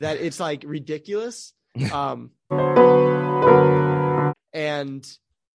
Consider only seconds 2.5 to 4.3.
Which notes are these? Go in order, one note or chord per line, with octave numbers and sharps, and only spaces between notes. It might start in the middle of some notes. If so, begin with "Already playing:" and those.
Already playing: D3 F#3 B3 C#5
C5
D3 F#3 B3 B4
B4
D3 F#3 B3 A#4
D3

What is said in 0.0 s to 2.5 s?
that it's like ridiculous. um